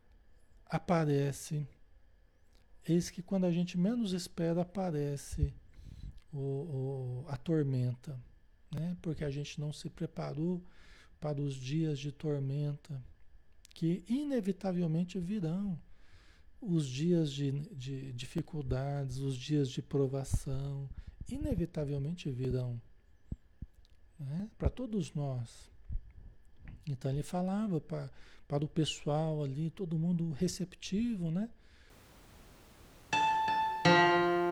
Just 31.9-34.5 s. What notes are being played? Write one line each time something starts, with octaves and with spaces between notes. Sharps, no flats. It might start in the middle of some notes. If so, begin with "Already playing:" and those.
A5
A5
F3